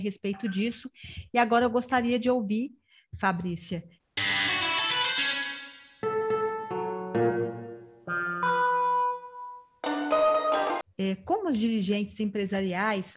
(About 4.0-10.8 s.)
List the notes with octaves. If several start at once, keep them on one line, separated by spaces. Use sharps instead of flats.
G2
G2
F#4
E4
A4
B4
C5
C#4
A4
A4
F#3
A#2
F3
B4
D4 F#5
D3 D#5
D#5
D3 G3 G4
E3 F4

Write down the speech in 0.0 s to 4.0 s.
respeito disso, e agora eu gostaria de ouvir, Fabrícia,